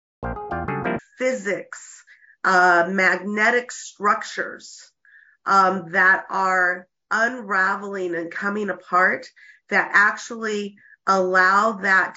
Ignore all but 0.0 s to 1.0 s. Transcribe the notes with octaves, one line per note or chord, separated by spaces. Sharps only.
A#1 C5 F5 G5
G#4
E2 F4 D5 F5 G5
C#3 F#3 G3 D4 G#4 A4
F3 G3 A#3 C4 D4 E4